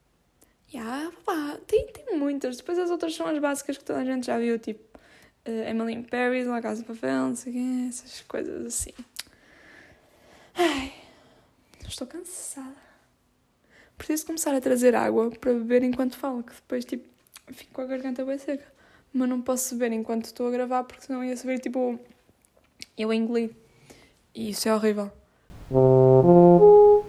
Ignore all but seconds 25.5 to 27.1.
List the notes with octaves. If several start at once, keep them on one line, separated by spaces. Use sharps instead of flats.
C3
F3
G#4